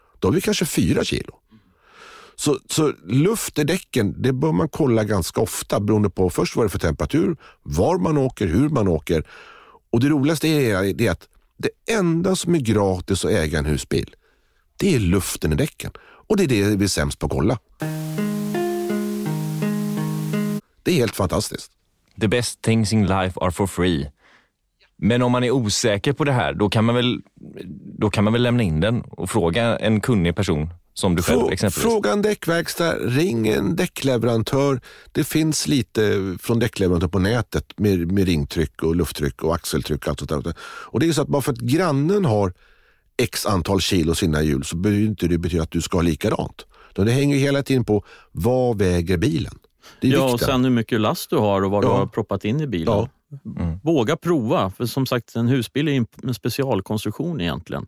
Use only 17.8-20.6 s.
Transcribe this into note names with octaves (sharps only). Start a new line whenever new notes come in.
D#3
G#3
F4
G#3
D#3
G#3
D#3
G#3